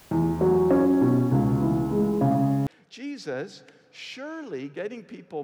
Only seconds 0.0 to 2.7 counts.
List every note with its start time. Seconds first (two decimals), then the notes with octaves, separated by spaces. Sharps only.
0.11 E2
0.41 F#3
0.70 C#4
1.01 B2
1.32 C#2
1.62 E3
1.91 G#3
2.21 C#3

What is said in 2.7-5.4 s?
Jesus, surely getting people